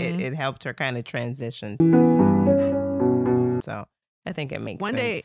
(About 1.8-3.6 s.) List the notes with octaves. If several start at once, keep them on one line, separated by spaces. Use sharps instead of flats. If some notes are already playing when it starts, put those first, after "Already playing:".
Already playing: E3
B3
G2
C#4
C#4
B2
B2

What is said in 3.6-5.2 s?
So I think it makes One sense.